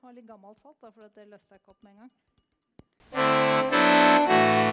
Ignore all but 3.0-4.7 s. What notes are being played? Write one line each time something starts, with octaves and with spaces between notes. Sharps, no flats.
D3 A3 C4 E4
F#3 B3 D4 E4 A4 C5
A2 E3 A3 F#4